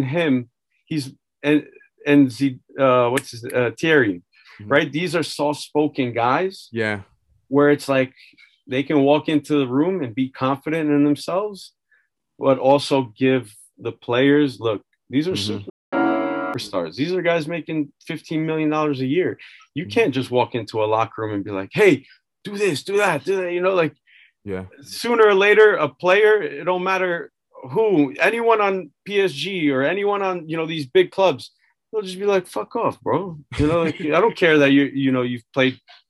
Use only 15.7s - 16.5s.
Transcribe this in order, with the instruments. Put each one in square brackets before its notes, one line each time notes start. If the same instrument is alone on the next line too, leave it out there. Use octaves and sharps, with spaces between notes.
[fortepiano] D3 A#3 C#4 E4 A#4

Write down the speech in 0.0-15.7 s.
him. He's and and the uh, what's his uh, Thierry, mm-hmm. right? These are soft spoken guys. Yeah. Where it's like they can walk into the room and be confident in themselves, but also give the players look, these are mm-hmm.